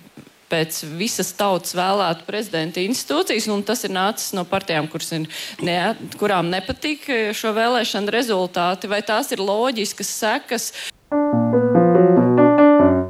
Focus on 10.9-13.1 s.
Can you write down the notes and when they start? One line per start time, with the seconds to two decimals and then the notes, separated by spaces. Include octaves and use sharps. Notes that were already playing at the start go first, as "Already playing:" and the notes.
11.12 D4
11.33 A#2
11.53 B3
11.75 F3
11.95 F#3
12.16 B2
12.38 D4
12.58 D4
12.79 F#2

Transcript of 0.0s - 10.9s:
pēc visas tautas vēlētu prezidenta institūcijas, un tas ir nācis no partijām, ir ne, kurām nepatīk šo vēlēšanu rezultāti, vai tās ir loģiskas sekas